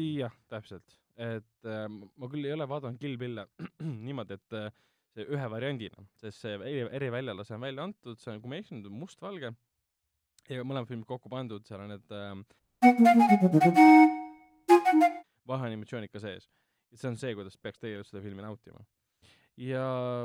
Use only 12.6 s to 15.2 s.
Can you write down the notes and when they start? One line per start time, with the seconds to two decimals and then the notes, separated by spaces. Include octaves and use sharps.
12.82 B3 F#5
12.98 A#3
13.05 F5
13.13 A#3
13.20 G#5
13.28 G#3 F#5
13.41 F#3
13.53 D#3
13.61 F#5
13.64 F3
13.75 D#4 F#5
14.69 F4 G#5
14.85 F#5
14.92 D#4
15.01 F5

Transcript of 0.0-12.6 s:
jah, täpselt. et äh, ma küll ei ole vaadanud Kill Bill'e niimoodi, et äh, see ühe variandina, sest see eri, eriväljalase on välja antud, see on, kui ma ei eksi, nüüd mustvalge ja mõlemad filmid kokku pandud, seal on need äh,